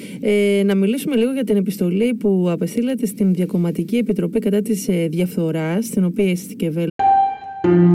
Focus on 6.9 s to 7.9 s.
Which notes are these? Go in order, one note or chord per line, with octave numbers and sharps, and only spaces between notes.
G5
F3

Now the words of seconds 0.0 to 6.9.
ε, να μιλήσουμε λίγο για την επιστολή που απεστήλατε στην Διακομματική Επιτροπή κατά της ε, διαφθοράς, στην οποία είστε και